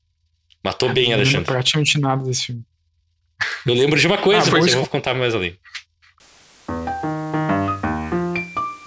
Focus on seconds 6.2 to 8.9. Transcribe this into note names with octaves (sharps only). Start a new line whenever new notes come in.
E2
G5
D#3
D#3
G2
D#6
D#2
F3
D7
D6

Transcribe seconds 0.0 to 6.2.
Matou bem, Não lembro Alexandre. praticamente nada desse filme. Eu lembro de uma coisa, Ah, foi mas eu vou contar mais ali.